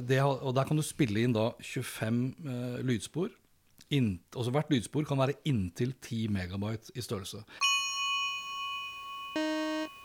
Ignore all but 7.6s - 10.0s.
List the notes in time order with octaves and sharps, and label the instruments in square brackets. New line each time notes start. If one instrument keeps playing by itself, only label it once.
[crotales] C#6 D#7 F#7
[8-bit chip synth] D#4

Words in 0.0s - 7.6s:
det, og der kan du spille inn da 25 eh, lydspor. In, altså hvert lydspor kan være inntil 10 megabyte i størrelse.